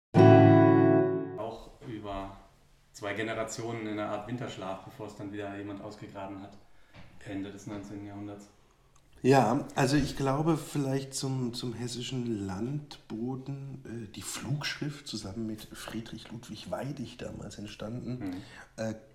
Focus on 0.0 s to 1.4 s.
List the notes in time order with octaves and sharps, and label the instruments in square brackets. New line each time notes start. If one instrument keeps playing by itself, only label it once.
[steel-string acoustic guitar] A2 D3 E3 C#4 E4 F#4